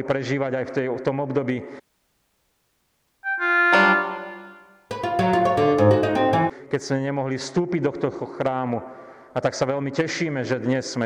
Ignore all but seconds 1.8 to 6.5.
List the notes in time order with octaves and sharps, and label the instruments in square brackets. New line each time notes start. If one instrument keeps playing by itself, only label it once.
[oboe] G5
F4
[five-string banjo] F#3 G3 D4
[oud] B4
F4
F#3
F4
C#5
D3
G#2
F#4
D#4
C4
E3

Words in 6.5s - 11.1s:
keď sme nemohli vstúpiť do toho chrámu. A tak sa veľmi tešíme, že dnes sme